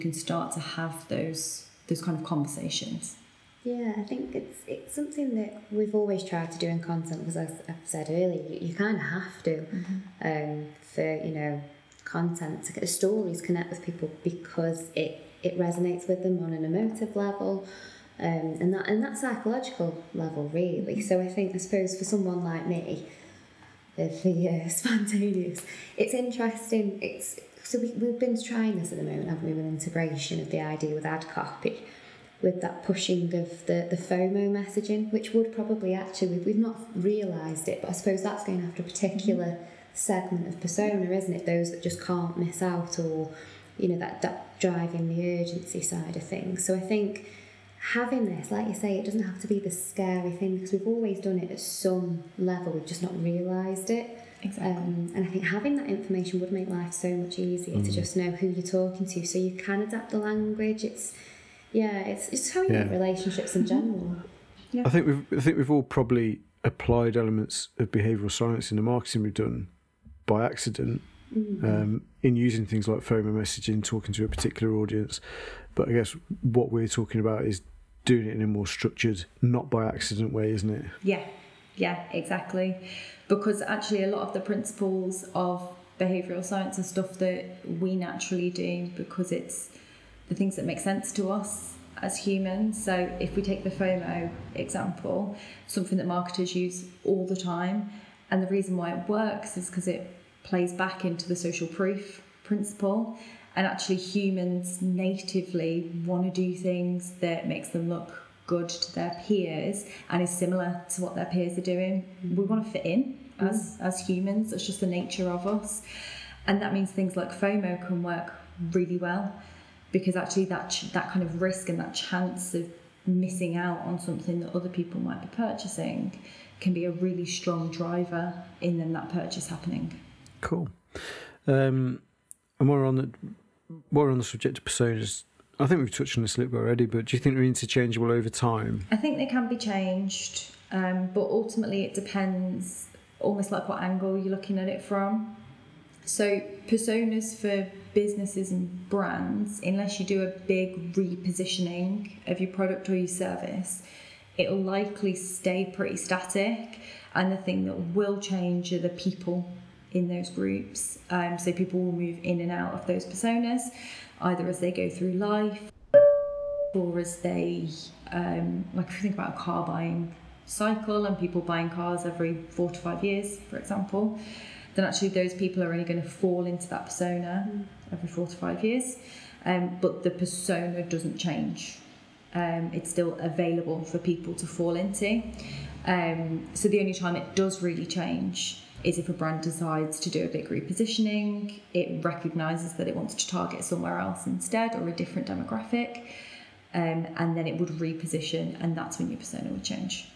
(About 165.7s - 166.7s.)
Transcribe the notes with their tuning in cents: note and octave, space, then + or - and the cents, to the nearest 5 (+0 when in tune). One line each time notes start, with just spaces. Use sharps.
D5 -30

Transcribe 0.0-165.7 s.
can start to have those those kind of conversations. Yeah, I think it's it's something that we've always tried to do in content because as I've said earlier, you, you kind of have to mm-hmm. um, for you know content to get the stories connect with people because it it resonates with them on an emotive level. Um, and that and that psychological level really. So I think I suppose for someone like me, the uh, spontaneous, it's interesting. It's so we, we've been trying this at the moment, haven't we, with integration of the idea with ad copy, with that pushing of the, the FOMO messaging, which would probably actually we've not realised it, but I suppose that's going after a particular segment of persona, isn't it? Those that just can't miss out or you know that that driving the urgency side of things. So I think having this, like you say, it doesn't have to be the scary thing because we've always done it at some level. We've just not realised it. Exactly. Um, and I think having that information would make life so much easier mm. to just know who you're talking to, so you can adapt the language. It's yeah, it's it's how you yeah. make relationships in general. Yeah. I think we've I think we've all probably applied elements of behavioural science in the marketing we've done by accident mm-hmm. um, in using things like FOMO messaging, talking to a particular audience. But I guess what we're talking about is doing it in a more structured, not by accident way, isn't it? Yeah, yeah, exactly. Because actually, a lot of the principles of behavioral science are stuff that we naturally do because it's the things that make sense to us as humans. So, if we take the FOMO example, something that marketers use all the time, and the reason why it works is because it plays back into the social proof principle and actually humans natively want to do things that makes them look good to their peers and is similar to what their peers are doing we want to fit in as mm. as humans it's just the nature of us and that means things like fomo can work really well because actually that that kind of risk and that chance of missing out on something that other people might be purchasing can be a really strong driver in then that purchase happening Cool. Um, and we're on the we're on the subject of personas, I think we've touched on this a little bit already. But do you think they're interchangeable over time? I think they can be changed, um, but ultimately it depends, almost like what angle you're looking at it from. So personas for businesses and brands, unless you do a big repositioning of your product or your service, it'll likely stay pretty static. And the thing that will change are the people in those groups. Um, so people will move in and out of those personas, either as they go through life